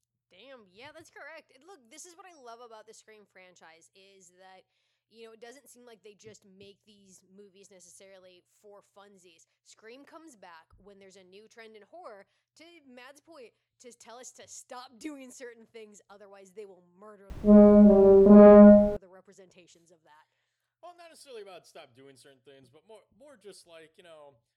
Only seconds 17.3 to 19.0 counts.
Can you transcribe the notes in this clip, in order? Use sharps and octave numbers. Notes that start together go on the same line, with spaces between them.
G#3
G3
G#3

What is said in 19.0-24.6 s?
the representations of that. well, not necessarily about stop doing certain things, but more more just like, you know,